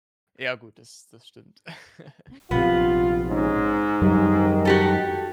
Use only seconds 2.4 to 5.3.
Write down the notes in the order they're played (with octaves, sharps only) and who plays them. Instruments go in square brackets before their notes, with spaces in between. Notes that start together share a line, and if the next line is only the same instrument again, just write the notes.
[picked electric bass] A#1 C3 [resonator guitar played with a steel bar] B3 [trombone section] F4
[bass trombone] G#2 [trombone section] G#3 C#4
[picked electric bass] F#2 F#3 G3 [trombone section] D#3
[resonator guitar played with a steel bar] F#4 G4 A4